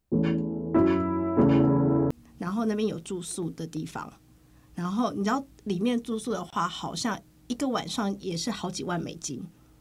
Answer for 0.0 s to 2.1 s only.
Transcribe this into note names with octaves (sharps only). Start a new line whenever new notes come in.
E2 E3 A3 C#4
F#2 F#3 C#4 E4
E2 C#3 A3 E4